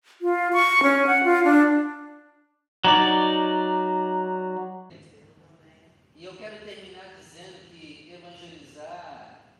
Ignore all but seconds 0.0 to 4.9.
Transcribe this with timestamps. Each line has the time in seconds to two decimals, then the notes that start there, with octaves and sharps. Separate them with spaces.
0.22 F4
0.53 C#6
0.83 C#4
1.07 F#5
1.24 F4
1.44 D4
2.85 F#3 D#4 D5